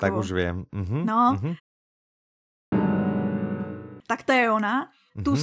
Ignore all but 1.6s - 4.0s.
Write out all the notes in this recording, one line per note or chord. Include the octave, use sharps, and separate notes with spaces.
G2 B2 D3 D#3 F#3 G#3